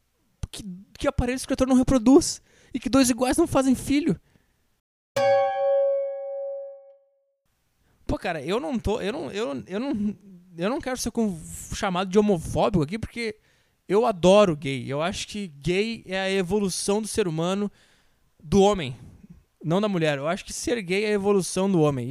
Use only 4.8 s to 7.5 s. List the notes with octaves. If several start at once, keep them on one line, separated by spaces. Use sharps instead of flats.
C#5 G5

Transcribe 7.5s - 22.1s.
Pô, cara, eu não tô. Eu não. Eu, eu não. Eu não quero ser chamado de homofóbico aqui, porque eu adoro gay. Eu acho que gay é a evolução do ser humano, do homem. Não da mulher. Eu acho que ser gay é a evolução do homem.